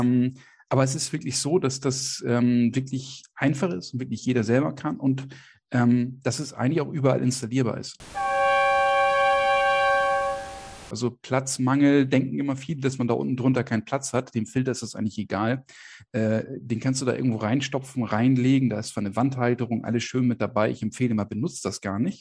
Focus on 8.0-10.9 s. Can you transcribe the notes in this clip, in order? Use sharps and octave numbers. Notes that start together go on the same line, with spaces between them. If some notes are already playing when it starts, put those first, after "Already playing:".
C#5 G5